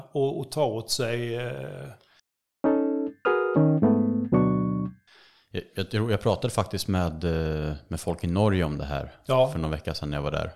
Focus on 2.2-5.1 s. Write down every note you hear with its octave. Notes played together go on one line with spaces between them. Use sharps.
C#4 D#4 A4
F#4 G#4 A#4 B4 D#6 F6
D#3 C#4
G#2 A3 B3
D2 B2 F#3 D4 C#6